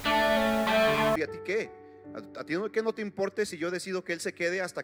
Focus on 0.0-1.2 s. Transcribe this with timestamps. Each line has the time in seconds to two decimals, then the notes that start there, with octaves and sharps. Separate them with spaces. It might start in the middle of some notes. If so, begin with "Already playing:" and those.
0.05 A3 D4
0.37 C#4
0.67 G3 A3
0.87 D3
0.98 A3